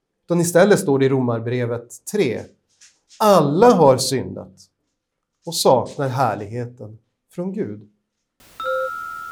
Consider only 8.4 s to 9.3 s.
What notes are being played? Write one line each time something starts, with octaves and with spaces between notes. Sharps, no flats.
E6
C5 F6